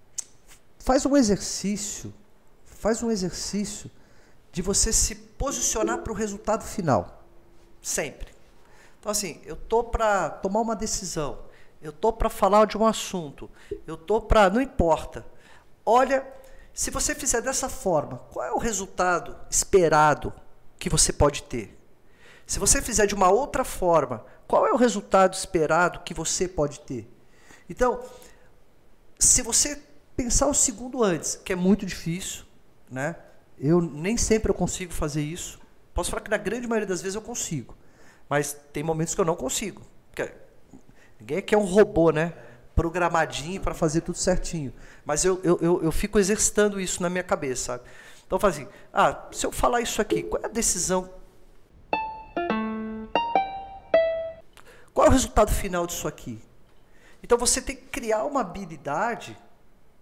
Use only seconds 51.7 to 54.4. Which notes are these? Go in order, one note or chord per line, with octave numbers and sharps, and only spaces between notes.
A5
F4
A3
A#5
G5
E5